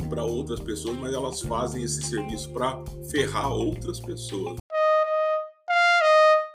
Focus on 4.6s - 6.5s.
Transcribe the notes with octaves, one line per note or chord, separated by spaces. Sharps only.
D#5
D#5
F5
D#5